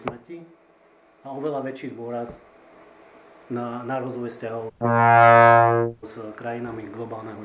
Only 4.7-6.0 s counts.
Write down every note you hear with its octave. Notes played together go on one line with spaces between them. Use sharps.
A#2